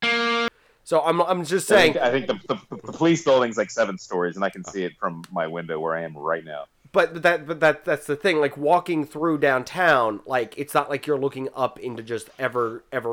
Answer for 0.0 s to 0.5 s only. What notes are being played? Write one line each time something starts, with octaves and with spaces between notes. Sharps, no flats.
A#3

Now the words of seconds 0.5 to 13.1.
so I'm I'm just I saying, think, I think the, the, the police building's like seven stories, and I can see it from my window where I am right now. But that but that that's the thing. Like walking through downtown, like it's not like you're looking up into just ever ever